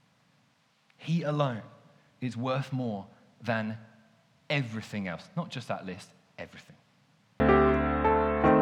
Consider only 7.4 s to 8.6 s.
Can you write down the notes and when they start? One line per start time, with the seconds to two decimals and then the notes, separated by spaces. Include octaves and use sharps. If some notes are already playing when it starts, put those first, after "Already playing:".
Already playing: D2 D3 A3 C4
7.49 G4
8.05 A4
8.44 D#3 A3 C4